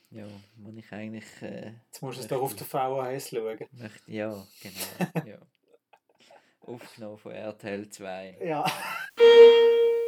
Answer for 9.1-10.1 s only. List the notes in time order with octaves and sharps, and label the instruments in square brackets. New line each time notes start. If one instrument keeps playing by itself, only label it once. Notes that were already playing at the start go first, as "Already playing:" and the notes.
[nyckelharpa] A#4